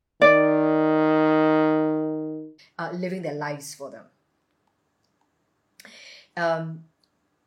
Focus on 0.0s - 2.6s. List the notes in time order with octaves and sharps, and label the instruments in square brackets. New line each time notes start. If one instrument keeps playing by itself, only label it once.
[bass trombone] D#3 [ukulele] D5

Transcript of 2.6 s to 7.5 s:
uh, living their lives for them. Um,